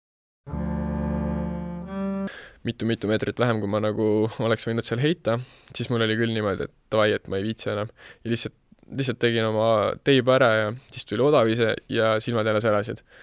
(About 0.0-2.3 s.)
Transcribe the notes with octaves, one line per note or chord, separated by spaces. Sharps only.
D2 F3
G3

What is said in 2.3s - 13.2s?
mitu-mitu meetrit vähem, kui ma nagu oleks võinud seal heita, siis mul oli küll niimoodi, et davai, et ma ei viitsi enam. ja lihtsalt, lihtsalt tegin oma teiba ära ja siis tuli odav ise ja silmad jälle särasid